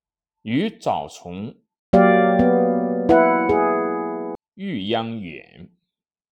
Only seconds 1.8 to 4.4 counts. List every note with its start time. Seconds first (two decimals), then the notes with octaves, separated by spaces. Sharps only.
1.93 F#3 A#3 G4 D5 F5
2.39 B3
3.09 E4 B4 F#5
3.49 G#4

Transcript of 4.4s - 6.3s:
豫央远，